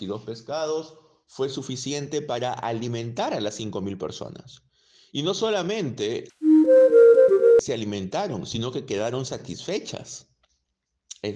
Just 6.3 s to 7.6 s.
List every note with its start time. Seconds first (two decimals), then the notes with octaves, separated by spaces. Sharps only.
6.43 D#4
6.66 C5
6.91 A#4
7.15 C5
7.30 G4
7.41 A#4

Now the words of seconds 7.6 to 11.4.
se alimentaron, sino que quedaron satisfechas. Es